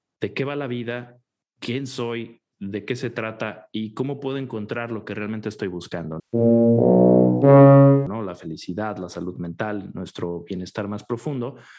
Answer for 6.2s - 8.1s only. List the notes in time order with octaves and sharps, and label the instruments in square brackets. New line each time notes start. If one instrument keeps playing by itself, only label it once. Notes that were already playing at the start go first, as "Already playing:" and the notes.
[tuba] A#2
B1
C#3